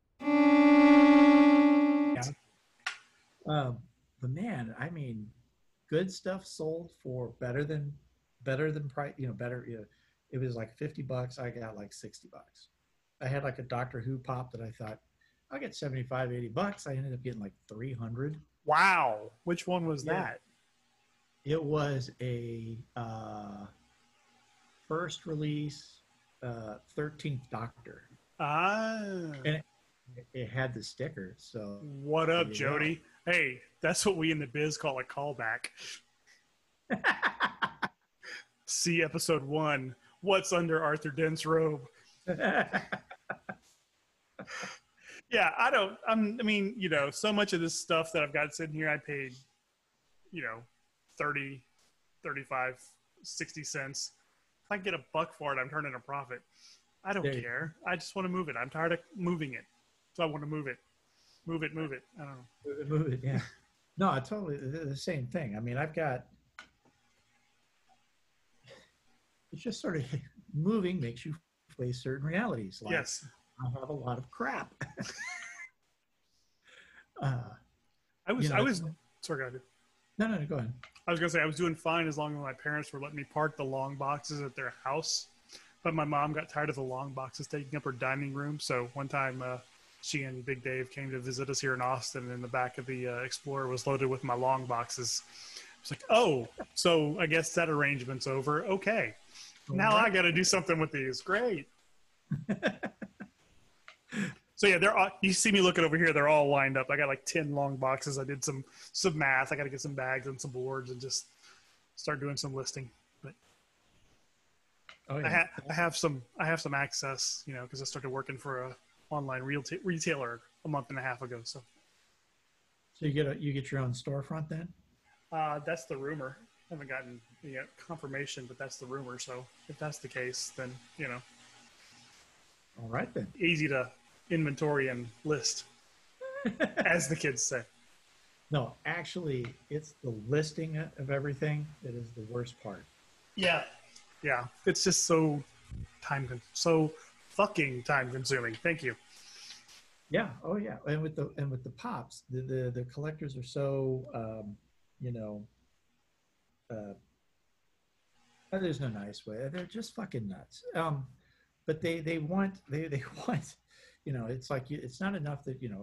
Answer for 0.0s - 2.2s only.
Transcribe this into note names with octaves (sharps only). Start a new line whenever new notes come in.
C#4 D4